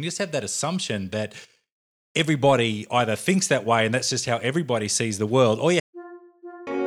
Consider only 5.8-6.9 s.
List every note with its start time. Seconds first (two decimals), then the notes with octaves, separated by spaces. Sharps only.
5.94 F4
6.43 F4
6.67 A#3 C#4 F#4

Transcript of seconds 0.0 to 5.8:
And you just have that assumption that everybody either thinks that way and that's just how everybody sees the world or you